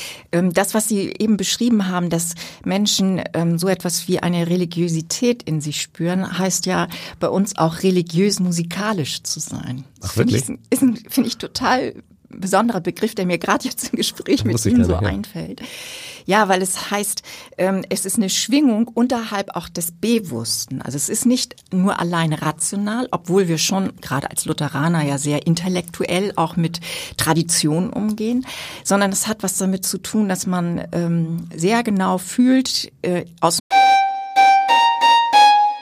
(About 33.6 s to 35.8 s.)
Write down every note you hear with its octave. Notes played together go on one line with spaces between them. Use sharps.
G5
G5
A#5
A#5
G#5